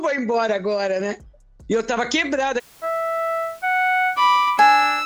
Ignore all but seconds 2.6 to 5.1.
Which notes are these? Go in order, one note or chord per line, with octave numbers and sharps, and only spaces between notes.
E5
F#5
B5 D6
D4 G#5 E6